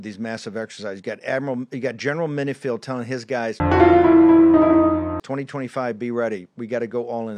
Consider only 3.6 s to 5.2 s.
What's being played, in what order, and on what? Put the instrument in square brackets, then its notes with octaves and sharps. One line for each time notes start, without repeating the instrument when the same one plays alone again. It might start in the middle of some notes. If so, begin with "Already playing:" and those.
Already playing: [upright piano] F2 D3
F#4
F4
E4
E4
D#4
E4
D#4